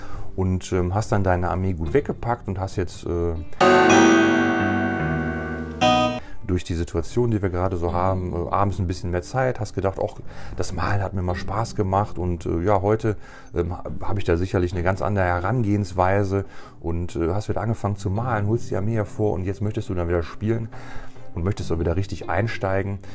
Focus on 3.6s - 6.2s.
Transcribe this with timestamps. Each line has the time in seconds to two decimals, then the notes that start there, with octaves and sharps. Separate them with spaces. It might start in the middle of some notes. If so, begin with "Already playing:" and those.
3.61 G1 A2 F3 F#4 C#5 D#6
3.90 G#2 A#3 G4 E5 G#5 D6
4.60 G2
5.00 D#2
5.82 A#1 B3 D#4